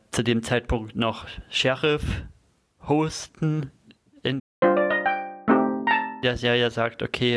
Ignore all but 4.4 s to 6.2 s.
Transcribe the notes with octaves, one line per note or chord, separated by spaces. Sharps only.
G3 D4 F4 C5
D5
D#5
G5
A3 C4 D#4 G4
A#5
A5